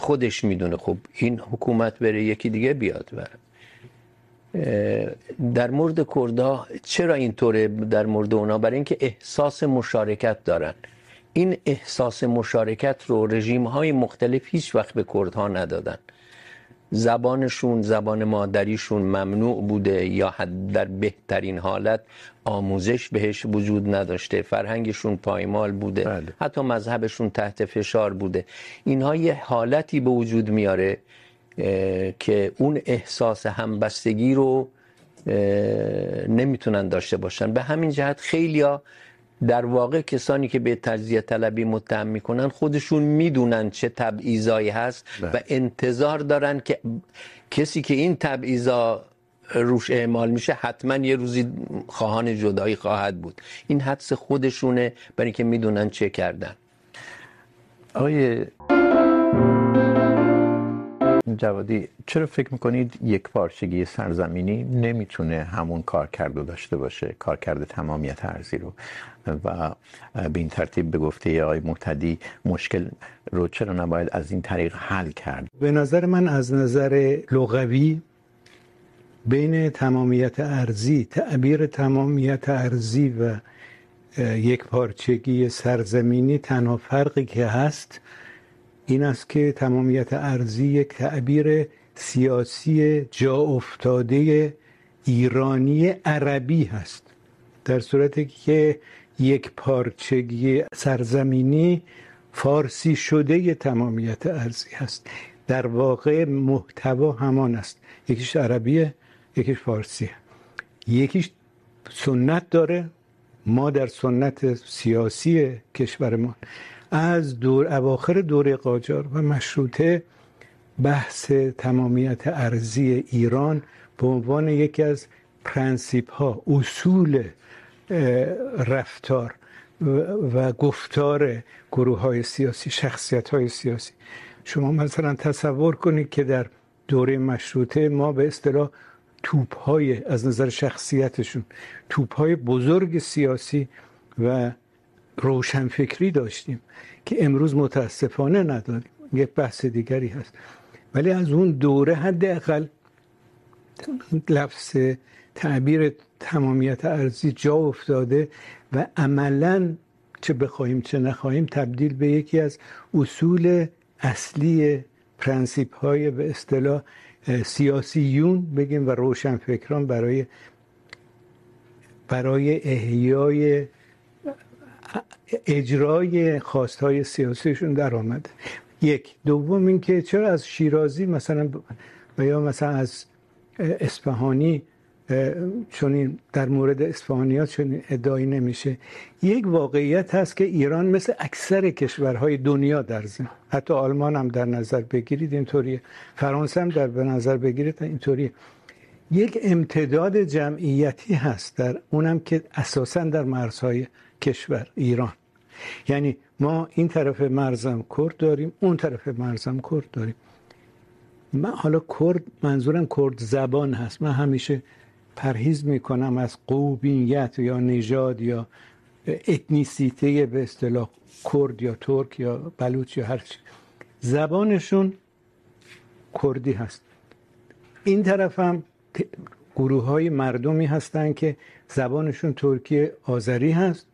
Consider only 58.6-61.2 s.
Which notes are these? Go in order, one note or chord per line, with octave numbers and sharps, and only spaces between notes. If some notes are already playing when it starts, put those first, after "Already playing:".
Already playing: D2
D4 F4
C4 E4
A#2 G3 C4
C4
C4 E4
D4 F4
C3 C4 E4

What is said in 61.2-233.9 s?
جوادی، چرا فکر میکنید یک پارچگی سرزمینی نمیتونه همون کار کرده داشته باشه؟ کار کرده تمامیت ارزی رو. و به این ترتیب به گفته آقای محتدی مشکل رو چرا نباید از این طریق حل کرد؟ به نظر من از نظر لغوی بین تمامیت ارزی، تعبیر تمامیت ارزی و یک پارچگی سرزمینی تنها فرقی که هست این است که تمامیت ارزی یک تعبیر سیاسی جا افتاده ایرانی عربی هست. در صورتی که یک پارچگی سرزمینی فارسی شده تمامیت ارزی هست. در واقع محتوا همان است. یکیش عربیه، یکیش فارسیه. یکیش سنت داره. ما در سنت سیاسی کشورمان از دور اواخر دوره قاجار و مشروطه بحث تمامیت ارزی ایران به عنوان یکی از پرنسیپ ها اصول رفتار و گفتار گروه های سیاسی شخصیت های سیاسی. شما مثلا تصور کنید که در دوره مشروطه ما به اصطلاح توپ های از نظر شخصیتشون توپ های بزرگ سیاسی و روشنفکری داشتیم که امروز متاسفانه نداریم. یک بحث دیگری هست. ولی از اون دوره حداقل لفظ تعبیر تمامیت ارزی جا افتاده و عملا چه بخواهیم چه نخواهیم تبدیل به یکی از اصول اصلی پرنسیپ های به اصطلاح سیاسیون بگیم و روشنفکران برای برای احیای اجرای خواستهای سیاسیشون در آمده. یک. دوم این که چرا از شیرازی مثلا و یا مثلا از اصفهانی چون این در مورد اصفهانیات چون ادعایی نمیشه. یک واقعیت هست که ایران مثل اکثر کشورهای دنیا در زن حتی آلمان هم در نظر بگیرید، اینطوریه. فرانسه هم در به نظر بگیرید، اینطوریه. یک امتداد جمعیتی هست در اونم که اساسا در مرزهای کشور، ایران. یعنی ما این طرف مرزم کرد داریم، اون طرف مرزم کرد داریم. من حالا کرد، منظورم کرد زبان هست. من همیشه پرهیز میکنم از قومیت یا نژاد یا اتنیسیته به اصطلاح کرد یا ترک یا بلوچ یا هر چی. زبانشون کردی هست. این طرف هم گروه های مردمی هستن که زبانشون ترکی آذری هست